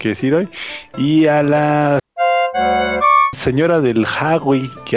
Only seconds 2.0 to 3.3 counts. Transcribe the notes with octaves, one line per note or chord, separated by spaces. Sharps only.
C5 F5
D2 G3 C5 C#5 F#5
D5 C#6 D6